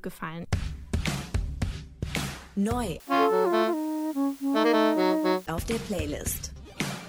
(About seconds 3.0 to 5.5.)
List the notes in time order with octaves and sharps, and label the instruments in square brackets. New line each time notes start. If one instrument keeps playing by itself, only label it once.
[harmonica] C#4 F4
[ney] A4
[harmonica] F#3
[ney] F4
[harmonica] A3
[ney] F4
D#4
C#4
C#4
[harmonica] A3 [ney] D#4
[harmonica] A#3
A3
F#3
F#3